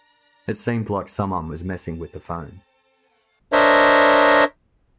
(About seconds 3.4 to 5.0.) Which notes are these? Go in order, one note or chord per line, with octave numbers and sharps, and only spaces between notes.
D4 A#4 C5 C#5 D#5 E5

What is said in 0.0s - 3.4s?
It seemed like someone was messing with the phone.